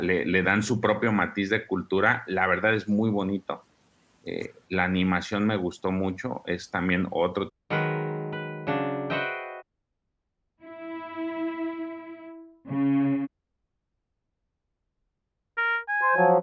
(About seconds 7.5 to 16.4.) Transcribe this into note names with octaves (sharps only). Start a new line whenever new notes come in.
D#3 F#3 G#3 A#4 B4
B4
C#3 F#3 D4
F#4 B4 C5 D#5 E5 G5
E4
C#3
A#4
G#5
C5
F3 F#3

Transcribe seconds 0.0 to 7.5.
le, le dan su propio matiz de cultura, la verdad es muy bonito. Eh, la animación me gustó mucho, es también otro